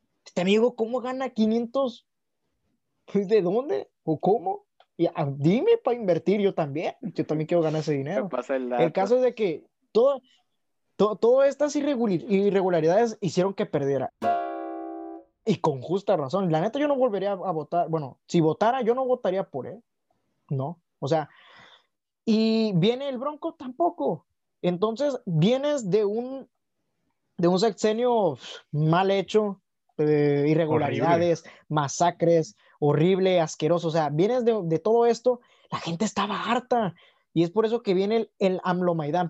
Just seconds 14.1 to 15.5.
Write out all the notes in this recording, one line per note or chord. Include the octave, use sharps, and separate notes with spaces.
E4 G4 B4 C#5 D#5 F5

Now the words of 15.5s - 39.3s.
Y con justa razón. La neta, yo no volvería a, votar. Bueno, si votara, yo no votaría por él. No. O sea, y viene el Bronco tampoco. Entonces, vienes de un, de un sexenio mal hecho, eh, irregularidades, masacres, horrible, asqueroso. O sea, vienes de, todo esto, la gente estaba harta. Y es por eso que viene el, el AMLO Maidán.